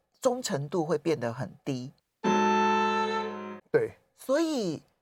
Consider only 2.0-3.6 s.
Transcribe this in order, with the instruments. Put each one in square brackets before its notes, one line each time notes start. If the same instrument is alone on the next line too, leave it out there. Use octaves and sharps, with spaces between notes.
[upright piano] G#2 F#3 [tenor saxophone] A4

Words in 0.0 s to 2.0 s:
忠诚度会变得很低。